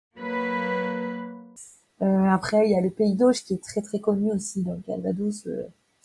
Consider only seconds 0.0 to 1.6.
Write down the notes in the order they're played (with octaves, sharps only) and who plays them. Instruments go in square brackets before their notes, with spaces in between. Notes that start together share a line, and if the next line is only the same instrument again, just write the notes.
[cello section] F#3 A#3 B4